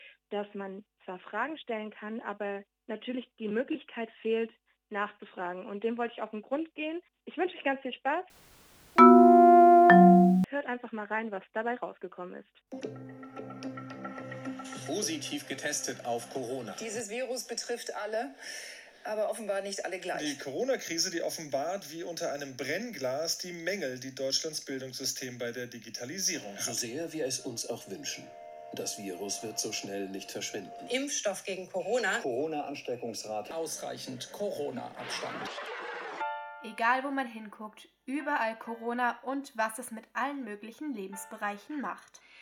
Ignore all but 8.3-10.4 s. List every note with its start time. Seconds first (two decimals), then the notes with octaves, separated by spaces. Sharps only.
8.98 B3 F4 F#4 E6
9.90 F#3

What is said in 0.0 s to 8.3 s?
dass man zwar Fragen stellen kann, aber natürlich die Möglichkeit fehlt, nachzufragen. Und dem wollte ich auf den Grund gehen. Ich wünsche euch ganz viel Spaß.